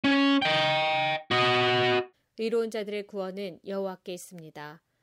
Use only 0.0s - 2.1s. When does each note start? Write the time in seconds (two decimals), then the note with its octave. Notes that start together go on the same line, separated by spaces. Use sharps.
0.04 C#4
0.42 D#5 G5
1.31 F#4 D#5